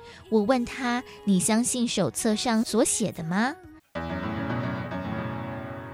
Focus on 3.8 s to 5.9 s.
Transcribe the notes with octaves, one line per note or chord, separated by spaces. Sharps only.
E2
F#2
A2
C#3
B2
F#2
E2
F#2
A2
C#3
B2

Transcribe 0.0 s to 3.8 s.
我问他：“你相信手册上所写的吗？”